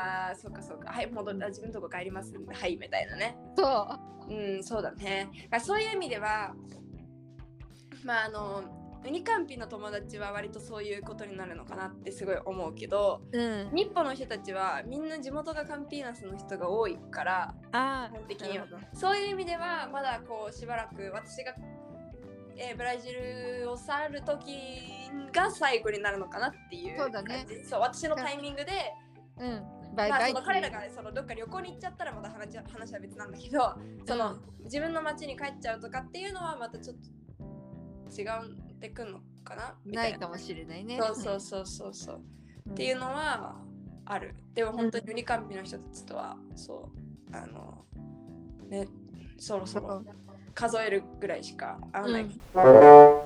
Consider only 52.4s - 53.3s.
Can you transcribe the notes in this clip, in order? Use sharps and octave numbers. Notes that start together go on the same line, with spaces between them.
F#3
C3
A2
D3